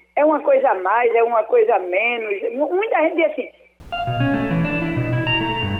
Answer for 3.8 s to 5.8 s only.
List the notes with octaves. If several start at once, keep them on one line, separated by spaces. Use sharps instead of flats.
F5
B2
C#4
A3
E3
D4
E4
B2
E4
A#5
A3
G2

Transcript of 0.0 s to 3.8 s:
é uma coisa a mais, é uma coisa a menos? Muita gente diz assim,